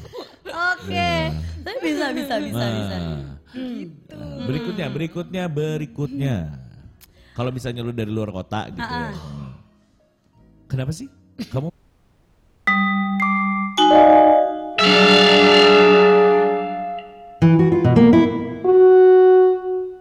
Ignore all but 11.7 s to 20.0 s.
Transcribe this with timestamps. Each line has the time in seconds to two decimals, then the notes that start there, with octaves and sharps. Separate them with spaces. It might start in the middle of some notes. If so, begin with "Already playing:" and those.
12.67 G3 D#6
13.20 D6 C7
13.77 D#4 F#4 G#5
13.91 D5 D#5 F5
14.79 F#3 G3 D4 G#4 E5 F5
17.42 E3
17.59 F#4
17.72 F4
17.84 B2
17.96 A#3
18.13 E4
18.66 F#4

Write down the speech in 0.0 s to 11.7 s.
Oke. Tapi bisa bisa bisa Nah, bisa. nah, Berikutnya, berikutnya, berikutnya. Kalau misalnya lu dari luar kota gitu ya. Hmm. Kenapa sih kamu